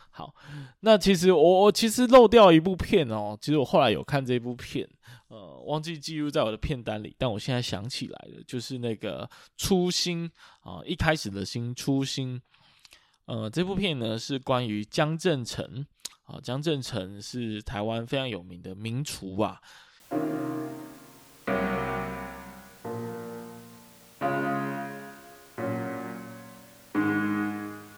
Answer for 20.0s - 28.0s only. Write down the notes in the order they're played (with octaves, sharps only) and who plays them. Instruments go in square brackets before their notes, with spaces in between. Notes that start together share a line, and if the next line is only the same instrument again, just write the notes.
[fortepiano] C3 D#3 A#3 C#4 F4
C2 C3 F#3 A#3
A#2 F3 A#3
C#3 G#3 C#4 F4
A#2 F#3 C#4
G#2 D#3 G#3